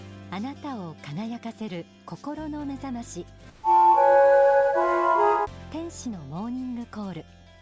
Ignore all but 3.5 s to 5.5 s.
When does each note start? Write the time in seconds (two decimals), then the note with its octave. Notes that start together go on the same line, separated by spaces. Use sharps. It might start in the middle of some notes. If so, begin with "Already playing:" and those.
3.65 F4 G5 A5 C#6
3.95 B4 C#5 G#5
4.74 F4 E5 B5 C#6
5.16 G#4 G#5 A#5 D#6